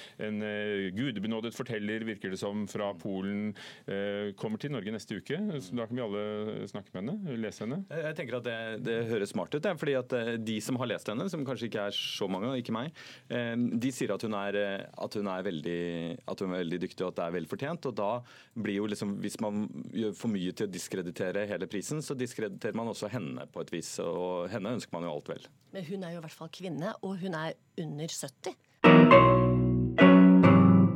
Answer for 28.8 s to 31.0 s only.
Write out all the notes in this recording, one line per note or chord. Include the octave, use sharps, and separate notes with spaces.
E3 F#3 B3 D#4 E4 A#4
B1 E4 C#5 C6
F#3 C#4 B4 E5
G#2 C3 E3 F#3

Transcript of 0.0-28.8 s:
en uh, gudebenådet forteller, virker det som, fra Polen, uh, kommer til Norge neste uke. Så da kan vi alle snakke med henne, lese henne. Jeg tenker at det, det høres smart ut, fordi at de som har lest henne, som kanskje ikke er så mange, ikke meg, de sier at hun er, at hun er, veldig, at hun er veldig dyktig og at det er vel fortjent. og da blir jo liksom, Hvis man gjør for mye til å diskreditere hele prisen, så diskrediterer man også henne på et vis. Og henne ønsker man jo alt vel. Men hun er jo i hvert fall kvinne, og hun er under 70.